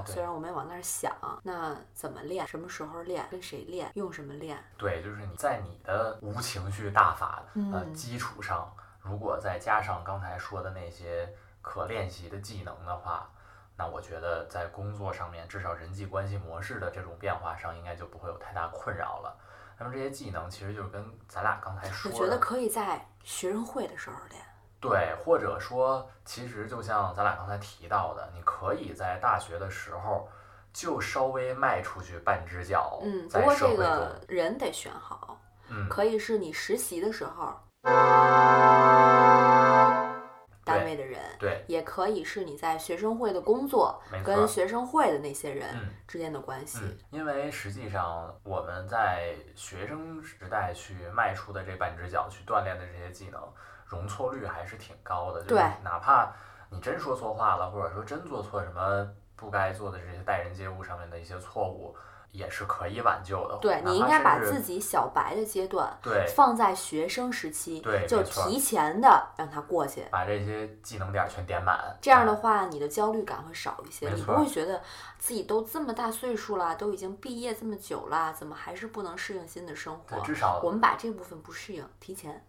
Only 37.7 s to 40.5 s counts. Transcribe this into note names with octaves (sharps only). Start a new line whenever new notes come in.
C3 B3 A4 C5